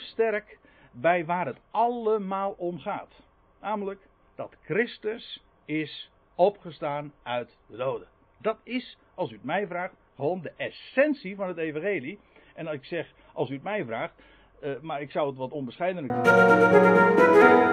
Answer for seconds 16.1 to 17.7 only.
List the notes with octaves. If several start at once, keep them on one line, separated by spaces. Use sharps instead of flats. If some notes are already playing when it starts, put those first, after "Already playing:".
Already playing: A#2 B3
F#3 A#4
A#4
D#4 A#4
A#4
F#3 G#4
A#4
G#3 A#4
E4 B4
G#4
B3 A#4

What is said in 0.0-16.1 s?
sterk bij waar het allemaal om gaat. Namelijk dat Christus is opgestaan uit de doden. Dat is, als u het mij vraagt, gewoon de essentie van het evangelie. En als ik zeg, als u het mij vraagt, uh, maar ik zou het wat onbescheidener